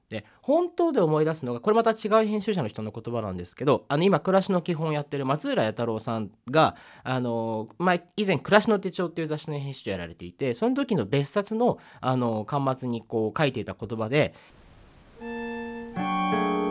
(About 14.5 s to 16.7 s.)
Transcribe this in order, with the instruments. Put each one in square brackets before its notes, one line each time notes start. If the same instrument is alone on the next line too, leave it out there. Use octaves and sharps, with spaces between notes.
[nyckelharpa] A#3 A5
[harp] F#3 D4 [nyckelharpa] G5 C#6
[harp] A3 A#3 G#4